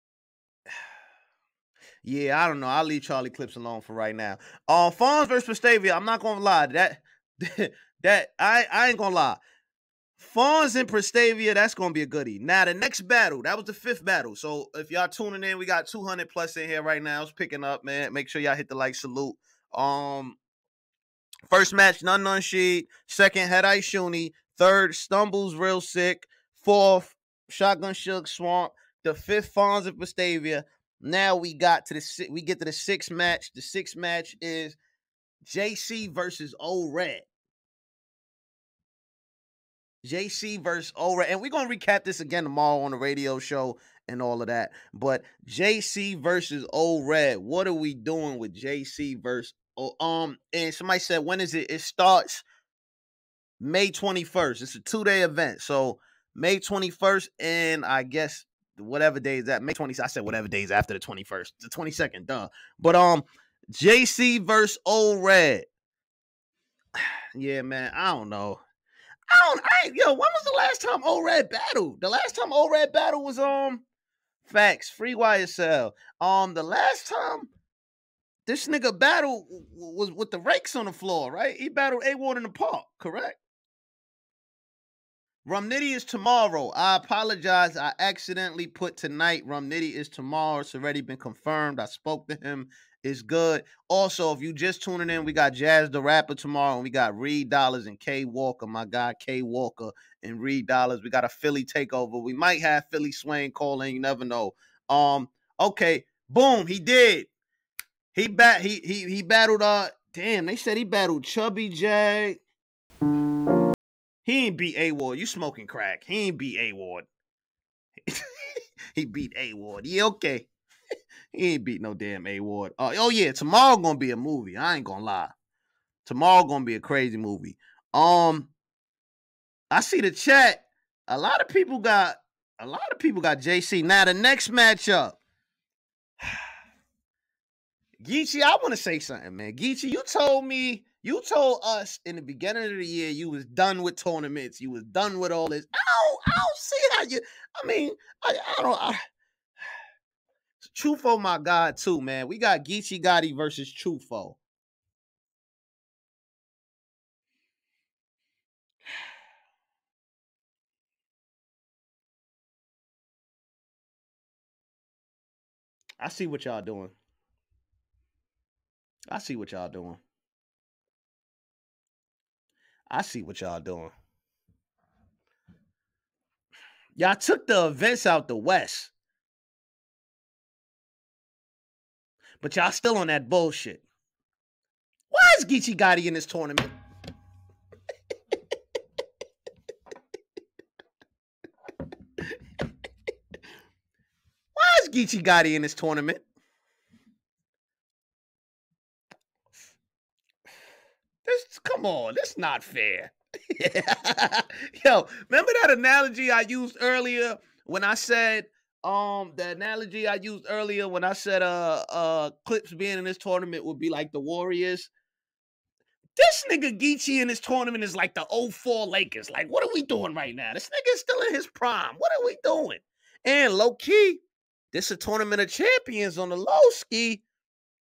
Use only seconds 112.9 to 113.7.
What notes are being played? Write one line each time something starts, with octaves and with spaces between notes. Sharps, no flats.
D3
F3 A#3 C#4 F4